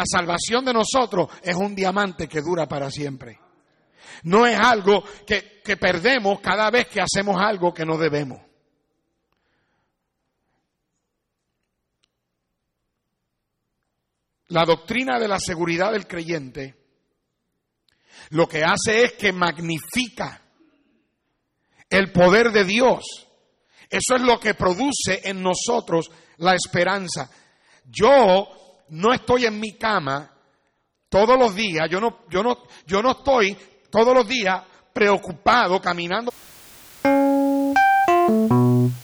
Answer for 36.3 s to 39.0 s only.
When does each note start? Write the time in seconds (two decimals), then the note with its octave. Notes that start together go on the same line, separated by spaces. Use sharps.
37.05 C#4
37.76 G5
38.08 F4
38.28 A3
38.51 B2